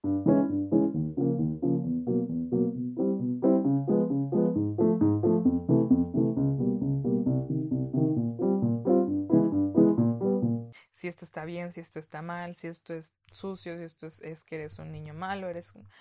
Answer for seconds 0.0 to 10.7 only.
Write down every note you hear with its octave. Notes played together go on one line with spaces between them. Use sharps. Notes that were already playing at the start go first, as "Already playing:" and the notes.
G2
E3 G#3 C#4 E4
G2
E3 G#3 C#4 E4
D#2
C#3 F3 A#3
D#2
C#3 F3 A#3
E2
B2 F#3 A#3
E2
B2 F#3 A#3
B2
G3 C4 E4
B2
G3 C4 E4
C#3
F3 G#3 B3
C#3
F3 G#3 B3
G#2
F3 A3
G#2
F3 A3
F2
C3 E3 A3
F2
C3 E3 A3
C#2
B2 G3 A#3
C#2
B2 G3 A#3
C2
C3 D#3
C2
C3 D#3
A#2
G3 C4 F4
A#2
G3 C4 F4
G2
E3 G#3 B3 E4
G2
E3 G#3 B3 E4
A#2
G3 B3
A#2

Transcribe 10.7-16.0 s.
si esto está bien, si esto está mal, si esto es sucio, si esto es, que eres un niño malo, eres